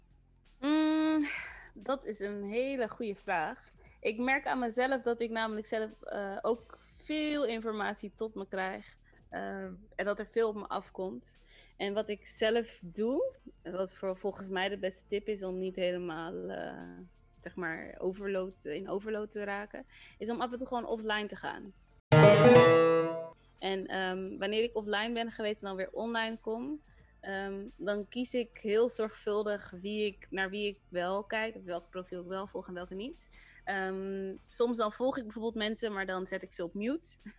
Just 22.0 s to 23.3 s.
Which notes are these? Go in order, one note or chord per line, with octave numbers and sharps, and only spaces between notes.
D#3
G#3
D#3
B3
E3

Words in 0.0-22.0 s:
Mm, dat is een hele goede vraag. Ik merk aan mezelf dat ik namelijk zelf uh, ook veel informatie tot me krijg. Uh, en dat er veel op me afkomt. En wat ik zelf doe, wat voor, volgens mij de beste tip is om niet helemaal uh, zeg maar in overload te raken, is om af en toe gewoon offline te gaan.